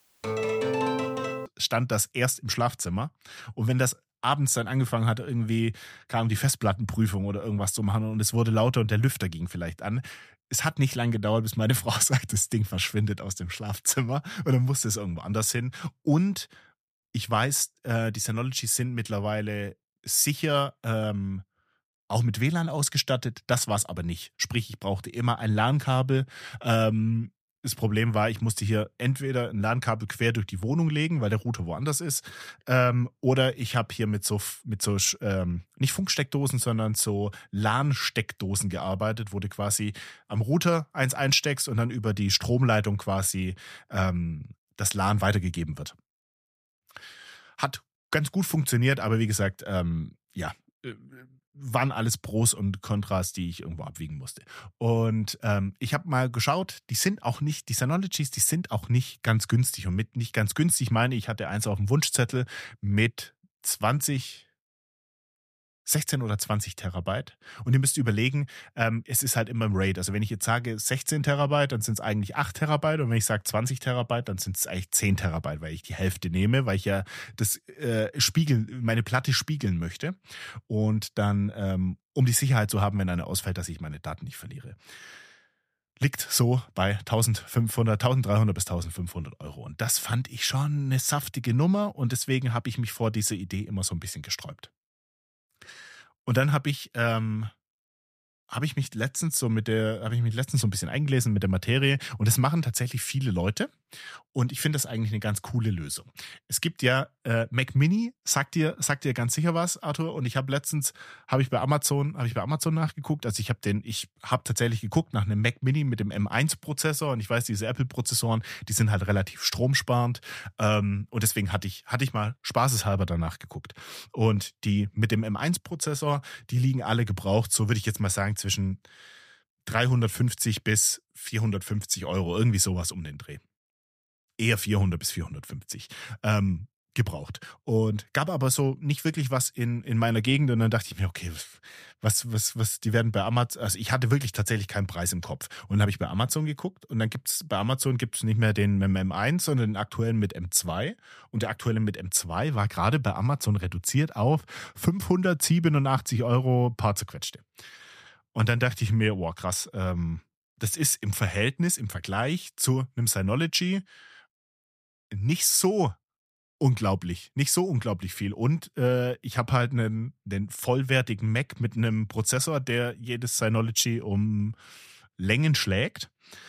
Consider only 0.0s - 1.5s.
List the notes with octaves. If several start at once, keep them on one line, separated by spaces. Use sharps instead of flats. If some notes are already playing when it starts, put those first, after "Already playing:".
A2
E5
G3
E5
C3 D5
A5
C4
G5
C4 E5
C4
E5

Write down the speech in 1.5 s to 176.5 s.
stand das erst im Schlafzimmer und wenn das abends dann angefangen hat, irgendwie kam die Festplattenprüfung oder irgendwas zu machen und es wurde lauter und der Lüfter ging vielleicht an. Es hat nicht lange gedauert, bis meine Frau sagt, das Ding verschwindet aus dem Schlafzimmer und dann musste es irgendwo anders hin. Und ich weiß, äh, die Synologies sind mittlerweile sicher ähm, auch mit WLAN ausgestattet. Das war es aber nicht. Sprich, ich brauchte immer ein LAN-Kabel. Ähm, das Problem war, ich musste hier entweder ein LAN-Kabel quer durch die Wohnung legen, weil der Router woanders ist, ähm, oder ich habe hier mit so mit so ähm, nicht Funksteckdosen, sondern so LAN-Steckdosen gearbeitet, wo du quasi am Router eins einsteckst und dann über die Stromleitung quasi ähm, das LAN weitergegeben wird. Hat ganz gut funktioniert, aber wie gesagt, ähm, ja, äh, waren alles Pros und Kontras, die ich irgendwo abwiegen musste. Und ähm, ich habe mal geschaut, die sind auch nicht, die Synologies, die sind auch nicht ganz günstig. Und mit nicht ganz günstig meine ich, hatte eins auf dem Wunschzettel mit 20 16 oder 20 Terabyte. Und ihr müsst überlegen, ähm, es ist halt immer im RAID. Also wenn ich jetzt sage 16 Terabyte, dann sind es eigentlich 8 Terabyte. Und wenn ich sage 20 Terabyte, dann sind es eigentlich 10 Terabyte, weil ich die Hälfte nehme, weil ich ja das äh, spiegeln, meine Platte spiegeln möchte. Und dann, ähm, um die Sicherheit zu haben, wenn eine ausfällt, dass ich meine Daten nicht verliere liegt so bei 1500, 1300 bis 1500 Euro. Und das fand ich schon eine saftige Nummer und deswegen habe ich mich vor dieser Idee immer so ein bisschen gesträubt. Und dann habe ich ähm, habe ich mich letztens so mit der, habe ich mich letztens so ein bisschen eingelesen mit der Materie. Und das machen tatsächlich viele Leute und ich finde das eigentlich eine ganz coole Lösung. Es gibt ja äh, Mac Mini, sagt dir, sagt dir ganz sicher was, Arthur. Und ich habe letztens, habe ich bei Amazon, habe ich bei Amazon nachgeguckt. Also ich habe den, ich habe tatsächlich geguckt nach einem Mac Mini mit dem M1-Prozessor und ich weiß, diese Apple-Prozessoren, die sind halt relativ stromsparend ähm, und deswegen hatte ich, hatte ich mal spaßeshalber danach geguckt. Und die mit dem M1-Prozessor, die liegen alle gebraucht, so würde ich jetzt mal sagen zwischen 350 bis 450 Euro, irgendwie sowas um den Dreh. Eher 400 bis 450. Ähm, gebraucht. Und gab aber so nicht wirklich was in in meiner Gegend. Und dann dachte ich mir okay was was was die werden bei Amazon also ich hatte wirklich tatsächlich keinen Preis im Kopf. Und dann habe ich bei Amazon geguckt und dann gibt's bei Amazon gibt's nicht mehr den mit M1 sondern den aktuellen mit M2 und der aktuelle mit M2 war gerade bei Amazon reduziert auf 587 Euro paar zerquetschte. Und dann dachte ich mir, wow, krass, ähm, das ist im Verhältnis, im Vergleich zu einem Synology nicht so unglaublich, nicht so unglaublich viel. Und äh, ich habe halt einen, einen vollwertigen Mac mit einem Prozessor, der jedes Synology um Längen schlägt.